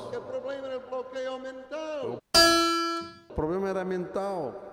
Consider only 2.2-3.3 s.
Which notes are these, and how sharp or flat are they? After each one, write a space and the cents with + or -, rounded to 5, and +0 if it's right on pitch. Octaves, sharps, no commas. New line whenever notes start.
E4 +30